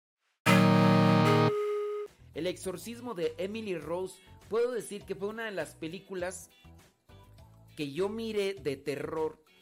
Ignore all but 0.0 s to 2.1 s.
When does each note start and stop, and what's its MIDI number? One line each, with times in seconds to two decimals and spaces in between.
0.47 1.48 46
0.47 1.48 51
0.47 1.23 54
1.25 2.02 68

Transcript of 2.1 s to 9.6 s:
El exorcismo de Emily Rose. Puedo decir que fue una de las películas que yo miré de terror